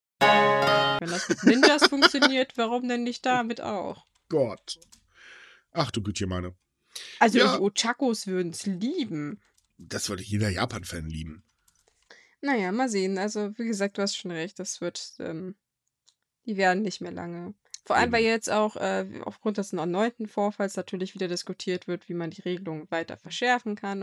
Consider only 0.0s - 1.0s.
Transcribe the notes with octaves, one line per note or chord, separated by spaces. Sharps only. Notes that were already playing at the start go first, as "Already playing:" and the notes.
C#3 G#3 C#5
D#5 F5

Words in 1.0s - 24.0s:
Wenn das mit Ninjas funktioniert, warum denn nicht damit auch? Gott. Ach du Gütchen, meine. Also ja. die Ochakos würden es lieben. Das würde jeder Japan-Fan lieben. Naja, mal sehen. Also, wie gesagt, du hast schon recht. Das wird, ähm, die werden nicht mehr lange vor allem, weil jetzt auch äh, aufgrund des erneuten Vorfalls natürlich wieder diskutiert wird, wie man die Regelung weiter verschärfen kann.